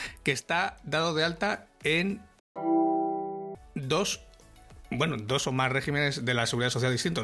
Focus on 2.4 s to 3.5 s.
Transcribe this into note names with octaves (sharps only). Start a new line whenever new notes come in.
E3 G3